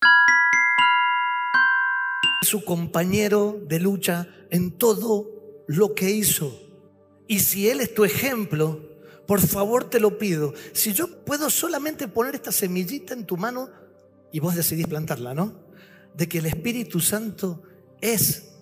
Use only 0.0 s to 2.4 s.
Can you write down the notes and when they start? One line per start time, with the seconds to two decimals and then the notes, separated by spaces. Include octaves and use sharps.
0.02 B5 F6 G#6
0.28 B6
0.53 C7
0.78 B5 F6 F7
1.54 C6 G6
2.23 F7